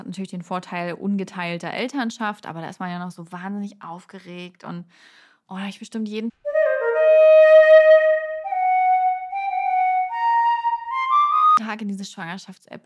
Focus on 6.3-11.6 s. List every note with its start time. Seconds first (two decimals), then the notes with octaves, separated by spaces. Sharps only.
6.45 D5
6.53 D#5
6.62 D5
6.66 C5
6.80 A#4
6.93 D#5
8.44 G5
8.51 F#5
9.32 G5
9.50 F#5
9.59 G5
9.67 F#5
10.10 A#5
10.84 A#5
10.91 C6
11.10 D6
11.30 D#6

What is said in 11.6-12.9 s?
Tag in diese Schwangerschafts-App